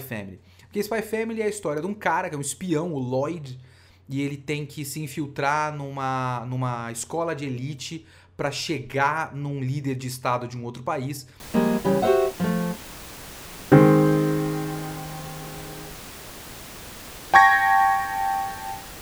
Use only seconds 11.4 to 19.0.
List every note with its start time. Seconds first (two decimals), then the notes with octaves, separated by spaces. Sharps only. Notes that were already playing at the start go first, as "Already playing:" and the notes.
11.54 F3 G3 G#3 A#3
11.84 C#3 E3 G3
12.02 F#4 G4 A#4 C5 E5 F#5
12.40 F3 A3
13.72 D#3 G#3 C4
17.34 G5 A5 C#6 G#6 A#6